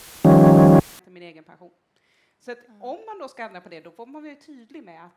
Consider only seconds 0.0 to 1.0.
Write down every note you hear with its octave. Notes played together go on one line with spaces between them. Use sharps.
D#3 F3 G3 C#4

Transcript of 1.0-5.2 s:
till min egen pension. Så att om man då ska ändra på det, då får man vara tydlig med att,